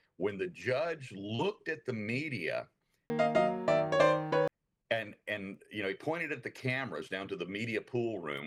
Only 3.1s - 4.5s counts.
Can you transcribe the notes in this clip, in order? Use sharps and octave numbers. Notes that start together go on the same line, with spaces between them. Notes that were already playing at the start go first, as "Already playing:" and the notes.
Already playing: D#3 A#3
D#5 F5
F#3 D#5 F5
D#3 D5 E5
C#5
D#3 C5 D5
D#3 B4 C#5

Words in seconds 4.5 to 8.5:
and and you know he pointed at the cameras down to the media pool room